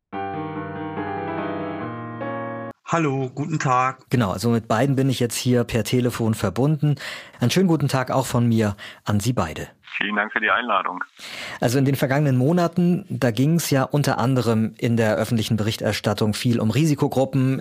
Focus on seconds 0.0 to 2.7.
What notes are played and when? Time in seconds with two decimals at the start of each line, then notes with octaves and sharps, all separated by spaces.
0.13 G2 G4
0.33 D#3
0.55 G2
0.76 D#3
0.96 G2 G#4
1.07 G4
1.17 E3 G4
1.28 E4
1.38 G2 D#4
1.59 E3
1.80 A#2
2.21 A#2 C#4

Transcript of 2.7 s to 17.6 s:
Hallo, guten Tag. Genau, also mit beiden bin ich jetzt hier per Telefon verbunden. Einen schönen guten Tag auch von mir an Sie beide. Vielen Dank für die Einladung. Also in den vergangenen Monaten, da ging es ja unter anderem in der öffentlichen Berichterstattung viel um Risikogruppen.